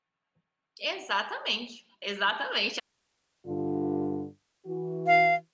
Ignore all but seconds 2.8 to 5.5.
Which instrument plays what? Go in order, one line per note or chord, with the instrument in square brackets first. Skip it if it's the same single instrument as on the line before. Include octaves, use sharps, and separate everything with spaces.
[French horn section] G2 D3 F4
E3 F#4
[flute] F5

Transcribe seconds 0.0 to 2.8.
Exatamente, exatamente.